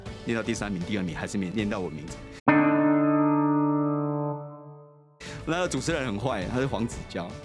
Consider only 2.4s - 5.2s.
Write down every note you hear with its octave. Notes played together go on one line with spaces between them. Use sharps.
D3 D4 D#4